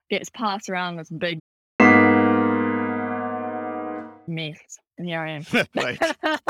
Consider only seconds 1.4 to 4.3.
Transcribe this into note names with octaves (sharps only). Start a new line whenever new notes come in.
G#2 A#3 B3 B6 C7 E7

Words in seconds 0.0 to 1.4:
gets passed around this big